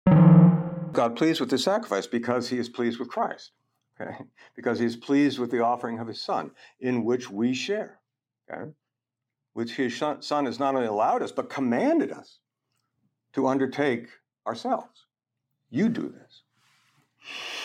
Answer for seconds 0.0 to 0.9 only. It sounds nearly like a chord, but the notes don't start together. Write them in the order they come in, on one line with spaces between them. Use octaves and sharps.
F#3 D#3 F3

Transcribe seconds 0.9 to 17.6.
God pleased with this sacrifice? Because he is pleased with Christ. Okay? Because he is pleased with the offering of his son, in which we share. Okay? Which his son has not only allowed us, but commanded us to undertake ourselves. You do this.